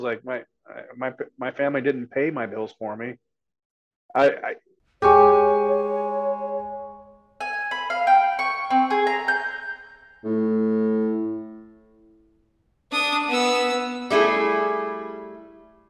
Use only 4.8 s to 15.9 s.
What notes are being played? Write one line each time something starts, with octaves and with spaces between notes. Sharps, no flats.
G#3 G4 C#5 G#5 C#6
G#5
B5
F5
G5
C#6
C4
G#4
A#5
G6
A2
D4 D#6
B3 E6
G3 A3 E4 G#4